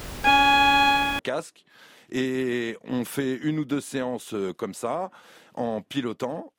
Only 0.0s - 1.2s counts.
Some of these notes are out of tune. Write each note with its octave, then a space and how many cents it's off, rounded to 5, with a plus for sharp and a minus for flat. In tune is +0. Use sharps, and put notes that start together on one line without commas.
C#4 +35 G#5 +5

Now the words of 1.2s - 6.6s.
casque. Et on fait une ou deux séances euh, comme ça, en pilotant.